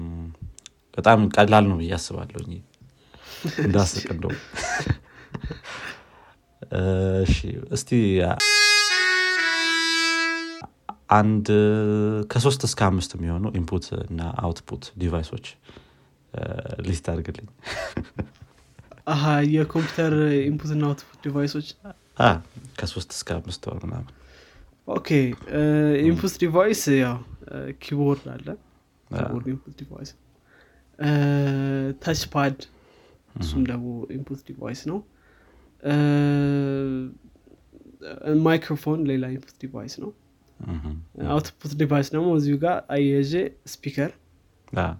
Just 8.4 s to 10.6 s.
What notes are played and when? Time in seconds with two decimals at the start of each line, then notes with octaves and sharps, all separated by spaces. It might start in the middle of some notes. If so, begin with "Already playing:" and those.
Already playing: G#4
8.90 F#4
9.38 E4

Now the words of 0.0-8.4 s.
በጣም ቀላል ነው ብዬ አስባለሁ። እንዳስቅ እንደው እሺ። እስቲ